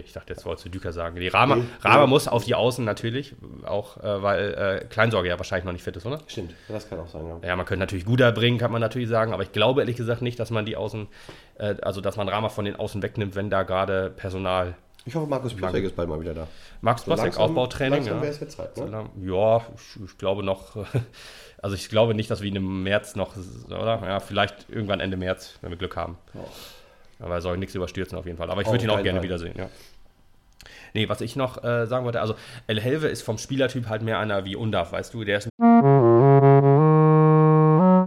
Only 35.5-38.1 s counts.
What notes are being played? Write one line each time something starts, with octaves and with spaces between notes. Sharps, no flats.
A#3
C#3
A#2
C#3
C#3
C#3
D#3
F#3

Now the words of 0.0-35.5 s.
Ich dachte, jetzt wolltest du Düker sagen. Nee, Rama, nee, Rama nee. muss auf die Außen natürlich, auch äh, weil äh, Kleinsorge ja wahrscheinlich noch nicht fit ist, oder? Stimmt, das kann auch sein, ja. Ja, man könnte natürlich Guda bringen, kann man natürlich sagen, aber ich glaube ehrlich gesagt nicht, dass man die Außen, äh, also dass man Rama von den Außen wegnimmt, wenn da gerade Personal ich hoffe, Markus Piotrek ist bald mal wieder da. Markus so Piotrek, Aufbautraining. Langsam ja. Jetzt Zeit, ne? ja, ich, ich, glaube noch, also ich glaube nicht, dass wir ihn im März noch, oder? Ja, vielleicht irgendwann Ende März, wenn wir Glück haben. Oh. Aber er soll nichts überstürzen auf jeden Fall. Aber ich würde oh, ihn auch gerne Fall. wiedersehen, ja. Nee, was ich noch äh, sagen wollte, also El Helve ist vom Spielertyp halt mehr einer wie Undaf, weißt du, der ist ein